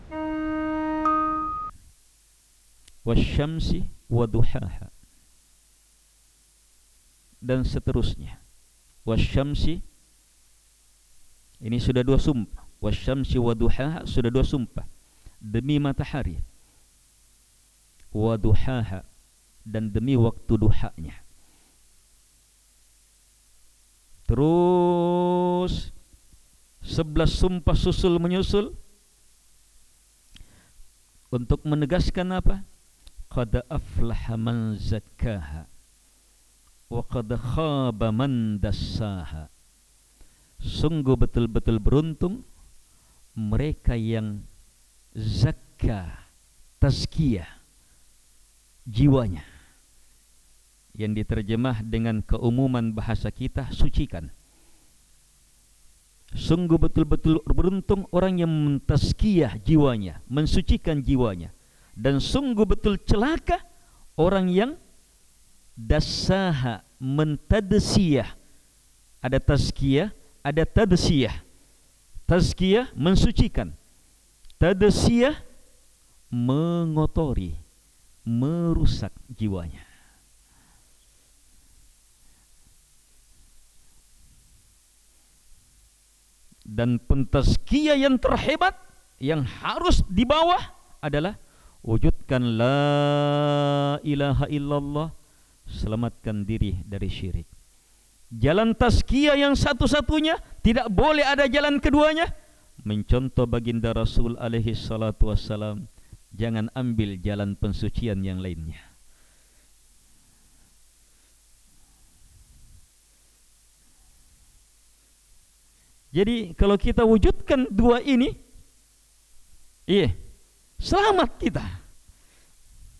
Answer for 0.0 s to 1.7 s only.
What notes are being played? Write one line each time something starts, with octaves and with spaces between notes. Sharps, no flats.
D#4
D#6